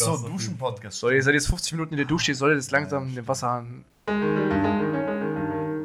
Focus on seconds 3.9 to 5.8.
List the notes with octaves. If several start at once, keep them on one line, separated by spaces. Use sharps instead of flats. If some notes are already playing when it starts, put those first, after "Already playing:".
G#3
D#3
G3
G2
G#3
D#3
C#4
G#3
D#3
G2
D#3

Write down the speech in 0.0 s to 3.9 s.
Achso, Duschen-Podcast. So, ihr seid jetzt 50 Minuten in der Dusche, ihr solltet jetzt langsam den Wasserhahn